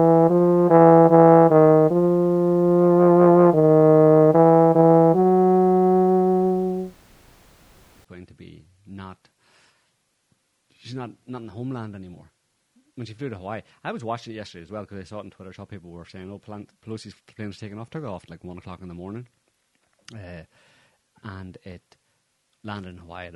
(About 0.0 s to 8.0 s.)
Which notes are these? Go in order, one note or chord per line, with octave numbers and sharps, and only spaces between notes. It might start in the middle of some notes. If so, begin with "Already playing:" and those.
Already playing: E3
F3
E3
E3
D#3
F3
D#3
E3
E3
F#3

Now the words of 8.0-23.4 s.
going to be not. She's not not in the homeland anymore. When she flew to Hawaii, I was watching it yesterday as well because I saw it on Twitter. Saw people were saying, "Oh, Pelosi's plane's taking off." Took off at like one o'clock in the morning, uh, and it landed in Hawaii at